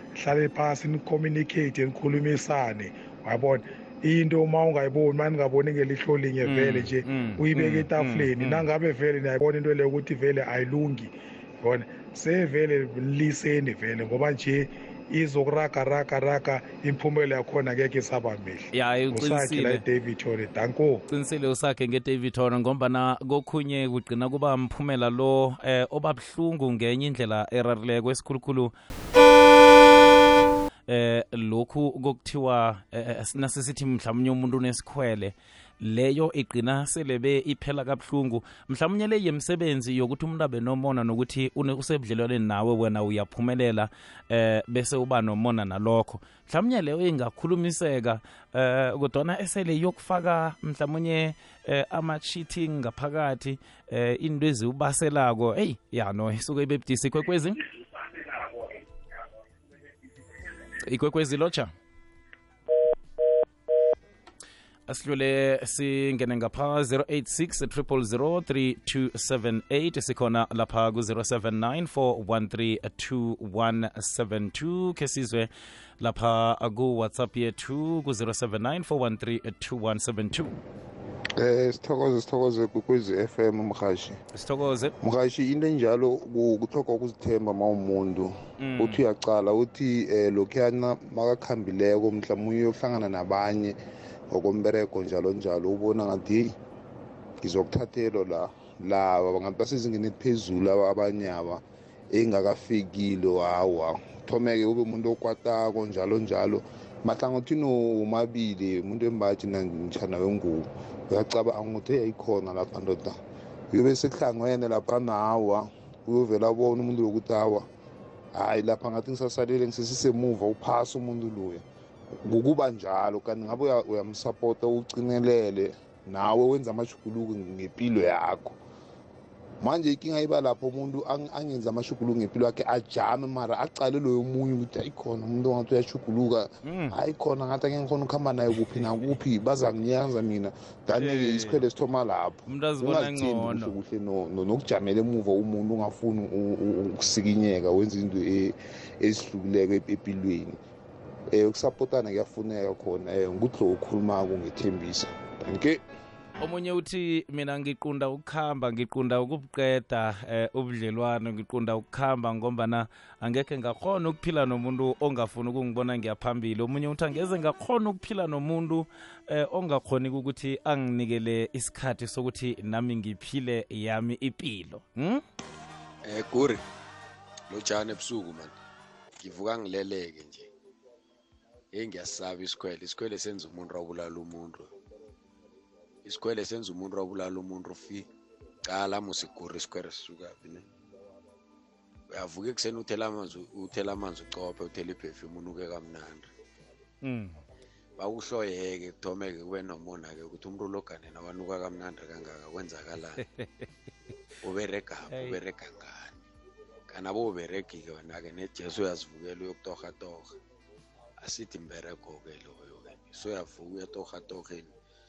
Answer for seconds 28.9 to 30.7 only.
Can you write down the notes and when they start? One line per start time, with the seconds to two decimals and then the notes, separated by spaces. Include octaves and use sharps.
29.15 D4 B4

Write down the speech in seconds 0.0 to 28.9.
hlale phasi nicommunicate nikhulumisane wabona into uma ungayiboni uma ningaboni ngelihlo linye Mm, vele nje mm, uyibeke mm, etafuleni. mm, mm. nangabe vele niyayibona into leyo ukuthi vele ayilungi yabona? Sevele liseni vele ngoba nje izokuraga raga raga imphumela yakhona ngeke isaba mihle. Ya usakhe la uqinisile david tore danko. Qinisile usakhe ngedavid horn ngombana kokhunye kugcina kuba mphumela lo eh obabuhlungu ngenye indlela erarileko esikhulukhulu